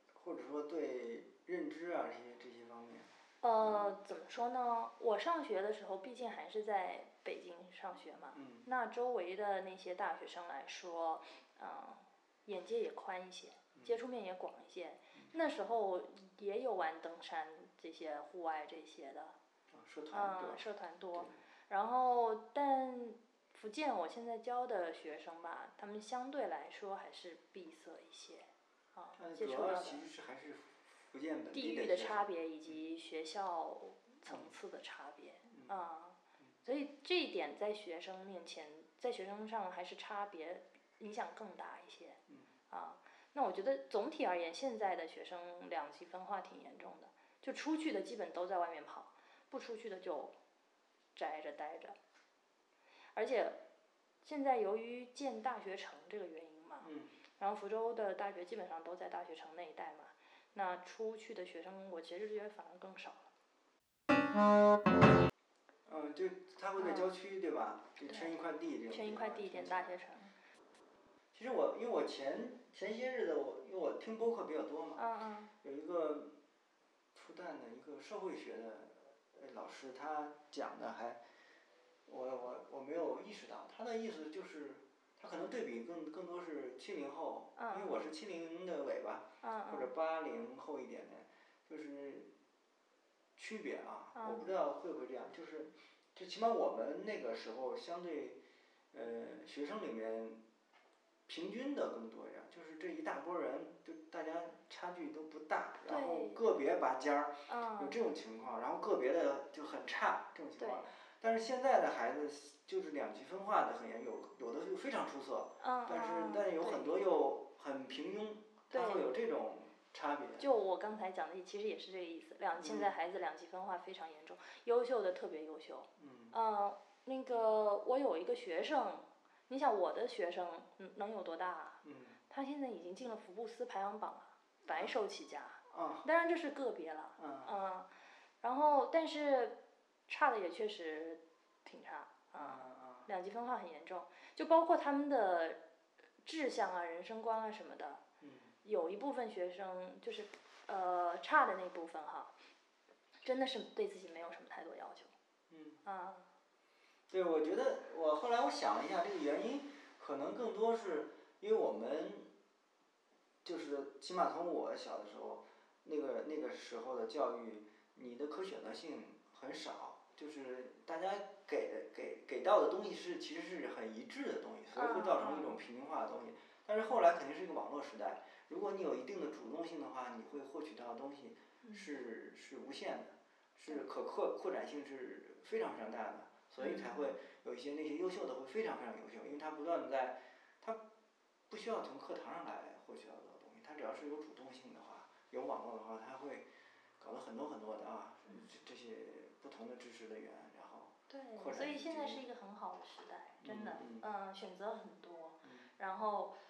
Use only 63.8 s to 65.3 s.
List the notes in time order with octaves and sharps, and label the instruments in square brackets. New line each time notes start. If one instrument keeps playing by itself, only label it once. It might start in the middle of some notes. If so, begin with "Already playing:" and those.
[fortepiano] C#4 D4
[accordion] G#3
[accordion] F2 [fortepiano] F#3
[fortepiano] C#2 C3 F#3